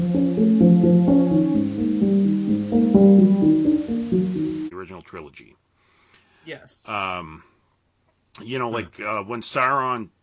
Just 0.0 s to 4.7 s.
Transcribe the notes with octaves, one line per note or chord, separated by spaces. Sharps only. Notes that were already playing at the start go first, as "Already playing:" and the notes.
Already playing: F3
C#4
A3
F3
F3
C#4
D#3
G#2
A#3
G3
D#3
G#2
A#3
G3
F#3
D#3
D4
A#3
F#3
D#3